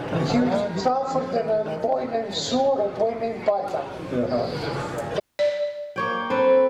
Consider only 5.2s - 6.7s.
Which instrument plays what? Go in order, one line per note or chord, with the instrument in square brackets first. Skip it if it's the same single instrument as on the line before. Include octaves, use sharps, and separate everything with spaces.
[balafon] D5
[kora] A#3 C#5 G5
C4 A4 B4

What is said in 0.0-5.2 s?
He would be tougher than a boy named Sue or a boy named Python. Yeah.